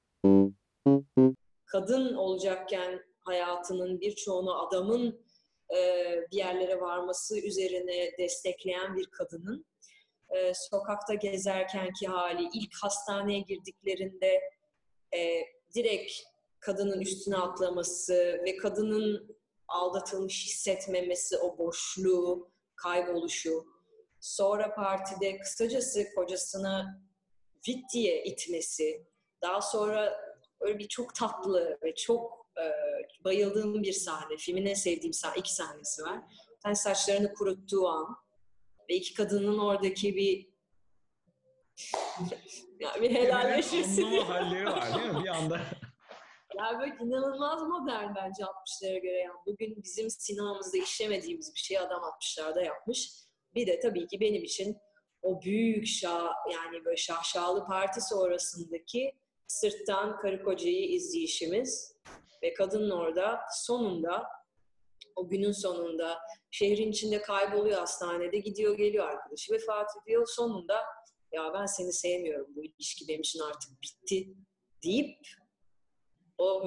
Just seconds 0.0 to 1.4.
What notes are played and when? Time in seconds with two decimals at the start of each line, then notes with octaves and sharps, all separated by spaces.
0.24 G2
0.86 C#3
1.17 C3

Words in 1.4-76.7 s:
kadın olacakken hayatının birçoğunu adamın e, bir yerlere varması üzerine destekleyen bir kadının e, sokakta gezerkenki hali, ilk hastaneye girdiklerinde e, direkt kadının üstüne atlaması ve kadının aldatılmış hissetmemesi, o boşluğu, kayboluşu. Sonra partide kısacası kocasını vit diye itmesi, daha sonra öyle bir çok tatlı ve çok e, bayıldığım bir sahne. Filmin en sevdiğim sahne, iki sahnesi var. Bir saçlarını kuruttuğu an ve iki kadının oradaki bir ya bir helalleşmesi. Anlama halleri var değil mi bir anda? ya böyle inanılmaz modern bence 60'lara göre. Yani bugün bizim sinemamızda işlemediğimiz bir şey adam 60'larda yapmış. Bir de tabii ki benim için o büyük şah yani böyle şahşalı parti sonrasındaki sırttan karı kocayı izleyişimiz ve kadının orada sonunda o günün sonunda şehrin içinde kayboluyor hastanede gidiyor geliyor arkadaşı vefat ediyor sonunda ya ben seni sevmiyorum bu ilişki benim için artık bitti deyip o